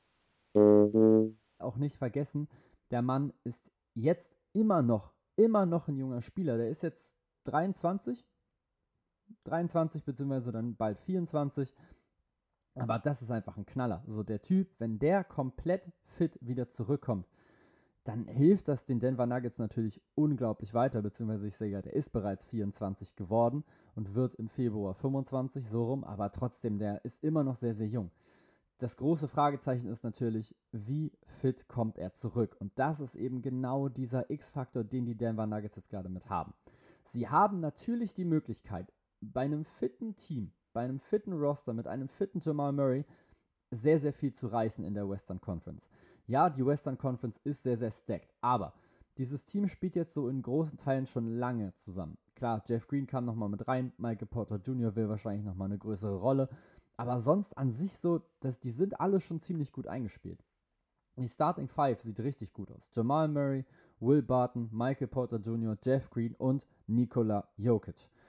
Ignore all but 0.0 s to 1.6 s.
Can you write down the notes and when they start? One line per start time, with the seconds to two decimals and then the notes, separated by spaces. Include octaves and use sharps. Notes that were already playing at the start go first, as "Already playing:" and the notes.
0.56 G#2
0.94 A2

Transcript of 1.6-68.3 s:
auch nicht vergessen, der Mann ist jetzt immer noch, immer noch ein junger Spieler. Der ist jetzt 23, 23 beziehungsweise dann bald 24. Aber das ist einfach ein Knaller. So der Typ, wenn der komplett fit wieder zurückkommt, dann hilft das den Denver Nuggets natürlich unglaublich weiter, beziehungsweise ich sehe ja, der ist bereits 24 geworden und wird im Februar 25 so rum, aber trotzdem, der ist immer noch sehr, sehr jung. Das große Fragezeichen ist natürlich, wie fit kommt er zurück? Und das ist eben genau dieser X-Faktor, den die Denver Nuggets jetzt gerade mit haben. Sie haben natürlich die Möglichkeit, bei einem fitten Team, bei einem fitten Roster mit einem fitten Jamal Murray sehr, sehr viel zu reißen in der Western Conference. Ja, die Western Conference ist sehr, sehr stacked, aber dieses Team spielt jetzt so in großen Teilen schon lange zusammen. Klar, Jeff Green kam nochmal mit rein, Michael Porter Jr. will wahrscheinlich nochmal eine größere Rolle, aber sonst an sich so, dass die sind alle schon ziemlich gut eingespielt. Die Starting Five sieht richtig gut aus. Jamal Murray, Will Barton, Michael Porter Jr., Jeff Green und Nikola Jokic.